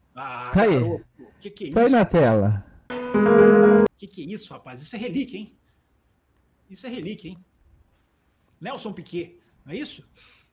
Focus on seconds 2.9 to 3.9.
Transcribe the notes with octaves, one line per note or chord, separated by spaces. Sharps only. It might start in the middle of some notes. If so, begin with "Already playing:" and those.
Already playing: B3
G#3
A#3
G#3
A#3
A#3